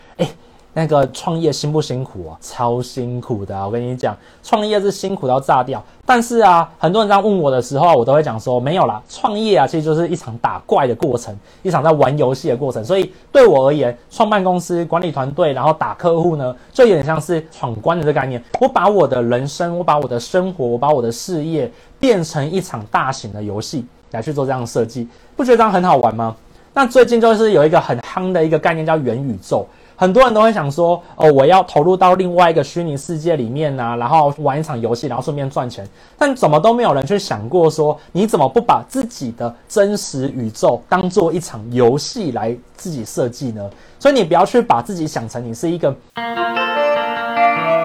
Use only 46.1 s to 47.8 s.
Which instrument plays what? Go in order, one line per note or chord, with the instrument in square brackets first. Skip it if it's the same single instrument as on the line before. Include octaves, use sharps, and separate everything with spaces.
[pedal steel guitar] A#3
[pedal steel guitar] A#3 [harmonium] F4
[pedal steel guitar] A4 [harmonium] C5
[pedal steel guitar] D4 [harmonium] D5
[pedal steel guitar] A#3
A#3
[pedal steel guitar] D4 [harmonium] F5
[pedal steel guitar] E3
[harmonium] E5